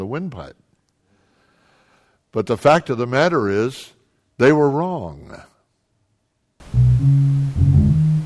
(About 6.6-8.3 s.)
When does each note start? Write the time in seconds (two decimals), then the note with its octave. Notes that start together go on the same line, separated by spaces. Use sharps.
6.74 B1
6.99 C#3
7.56 E1 F#2 C#3
7.72 F#1 E2 D3 G#3
7.88 D#3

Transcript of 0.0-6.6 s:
the windpipe. But the fact of the matter is, they were wrong.